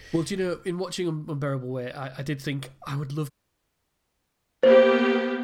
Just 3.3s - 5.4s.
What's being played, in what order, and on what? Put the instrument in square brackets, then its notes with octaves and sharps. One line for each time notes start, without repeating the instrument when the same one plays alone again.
[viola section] A#3 B3 G4 [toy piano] C5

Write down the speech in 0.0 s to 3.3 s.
Well, do you know, in watching Unbearable Weight, I, I did think I would love